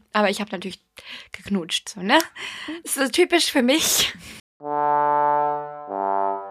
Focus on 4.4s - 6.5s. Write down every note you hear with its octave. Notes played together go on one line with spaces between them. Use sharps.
D3
G2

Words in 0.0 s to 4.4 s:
Aber ich habe natürlich geknutscht, so, ne? Das ist so typisch für mich.